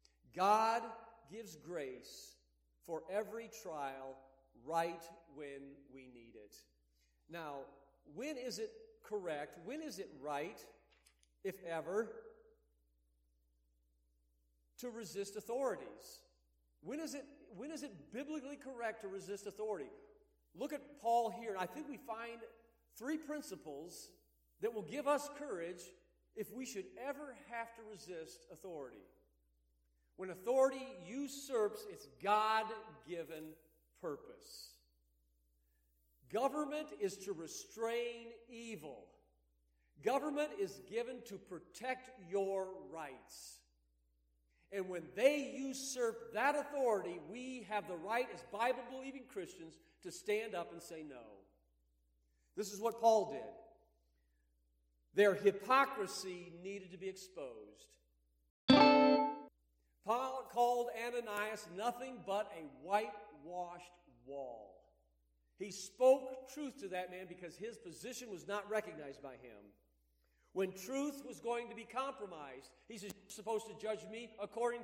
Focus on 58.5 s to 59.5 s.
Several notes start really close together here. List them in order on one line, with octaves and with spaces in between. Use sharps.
C4 D4 G4 A4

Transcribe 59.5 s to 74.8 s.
Paul called Ananias nothing but a whitewashed wall. He spoke truth to that man because his position was not recognized by him. When truth was going to be compromised, he says, You're supposed to judge me according